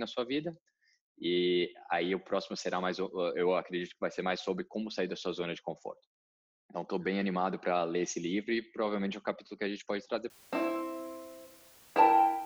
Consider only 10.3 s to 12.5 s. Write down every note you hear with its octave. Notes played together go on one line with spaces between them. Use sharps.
C4 E4
E4 A#4 G5 A5